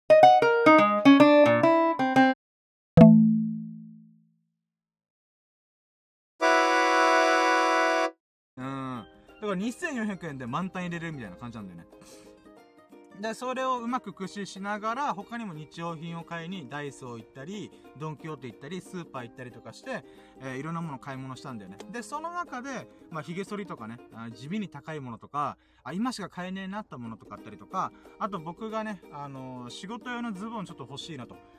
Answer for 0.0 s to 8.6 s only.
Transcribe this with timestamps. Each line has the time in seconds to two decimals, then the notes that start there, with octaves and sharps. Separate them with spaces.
0.10 D#5
0.23 F#5
0.42 A#4
0.66 D#4
0.78 G#3
1.05 C#4
1.20 D4
1.46 A#2
1.63 E4
1.99 C4
2.16 C4
2.97 E3 A3
6.42 E4 F#4 B4 C#5 E5 D6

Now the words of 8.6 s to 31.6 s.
だか ら2400円で満タン入れるみたいな感じなんだよね。で、それをうまく駆使しながら、他にも日用品を買いに、ダイソー行ったり、ドンキホーテ行ったり、スーパー行ったりとかして、えー、いろんなもの買い物したんだよね。で、その中で、まあ、髭剃りとかね、地味に高いものとか、あ、今しか買えねえなったものとかあったりとか、あと僕がね、あのー、仕事用のズボンちょっと欲しいなと。